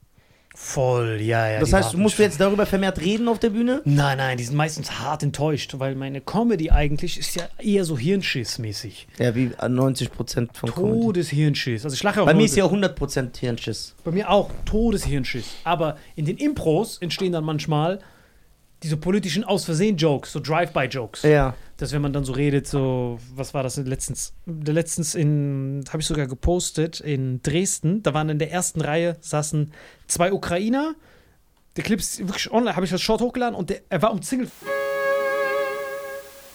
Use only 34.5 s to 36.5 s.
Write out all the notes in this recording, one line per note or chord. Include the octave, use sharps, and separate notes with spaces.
G#4 C#5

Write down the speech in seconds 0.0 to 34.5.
Voll, ja, ja. das heißt, musst du jetzt darüber vermehrt reden auf der Bühne? Nein, nein, die sind meistens hart enttäuscht, weil meine Comedy eigentlich ist ja eher so Hirnschiss-mäßig. Ja, wie 90% von Comedy. Todeshirnschiss. Also ich lache auch Bei mir ist ja auch 100% Hirnschiss. Bei mir auch Todeshirnschiss. Aber in den Impros entstehen dann manchmal diese politischen Aus-Versehen-Jokes, so Drive-by-Jokes. Ja. Dass wenn man dann so redet, so, was war das letztens? Letztens in, habe ich sogar gepostet, in Dresden, da waren in der ersten Reihe, saßen zwei Ukrainer. Der Clip ist wirklich online, habe ich das Short hochgeladen und der, er war umzingelt